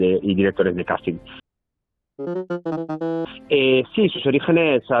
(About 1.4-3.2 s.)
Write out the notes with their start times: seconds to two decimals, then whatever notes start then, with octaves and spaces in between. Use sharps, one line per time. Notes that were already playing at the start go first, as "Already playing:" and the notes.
2.19 C#3
2.27 F3
2.35 F#3
2.50 F3
2.65 E3
2.72 D#3
2.77 E3
2.89 D#3
3.01 E3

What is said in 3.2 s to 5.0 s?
Eh, sí, sus orígenes,